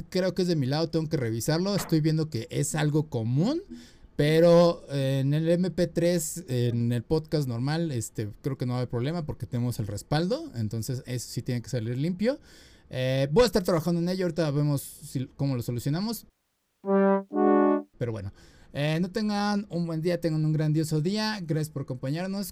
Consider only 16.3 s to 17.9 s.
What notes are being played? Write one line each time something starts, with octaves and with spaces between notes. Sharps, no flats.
G3
G#3 D4 F#4